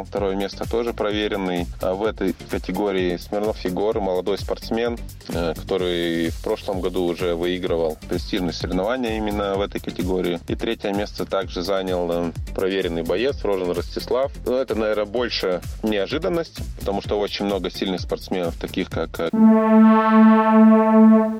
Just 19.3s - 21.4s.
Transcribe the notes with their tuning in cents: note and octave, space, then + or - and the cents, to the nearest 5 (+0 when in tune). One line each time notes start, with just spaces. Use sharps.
A3 +0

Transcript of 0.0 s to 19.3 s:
Второе место тоже проверенный. А в этой категории Смирнов Егор, молодой спортсмен, который который в прошлом году уже выигрывал престижные соревнования именно в этой категории. И третье место также занял э, проверенный боец Рожен Ростислав. Но ну, это, наверное, больше неожиданность, потому что очень много сильных спортсменов, таких как э,